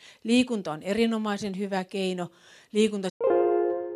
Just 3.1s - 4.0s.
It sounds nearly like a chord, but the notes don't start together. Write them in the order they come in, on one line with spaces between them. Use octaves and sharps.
A#4 C5 G#4 F4